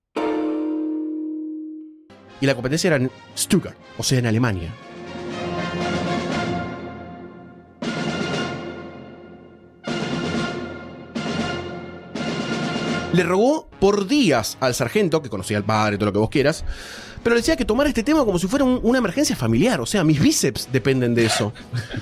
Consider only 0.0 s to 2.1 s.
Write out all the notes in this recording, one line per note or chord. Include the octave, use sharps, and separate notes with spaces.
D#4 F4 A4 B4 D5 F5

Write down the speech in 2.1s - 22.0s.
Y la competencia era en Stuttgart, o sea, en Alemania. Le rogó por días al sargento, que conocía al padre, todo lo que vos quieras, pero le decía que tomara este tema como si fuera un- una emergencia familiar. O sea, mis bíceps dependen de eso.